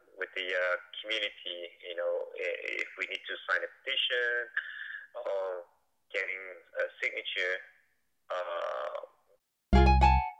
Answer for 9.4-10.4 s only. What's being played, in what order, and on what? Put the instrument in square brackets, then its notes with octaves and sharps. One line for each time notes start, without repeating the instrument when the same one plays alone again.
[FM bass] C2 [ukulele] F4 G#4 F5
[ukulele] G#5
F#5 G#5 A5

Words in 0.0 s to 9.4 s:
with the uh, community. You know, if we need to sign a petition or getting a signature, uh,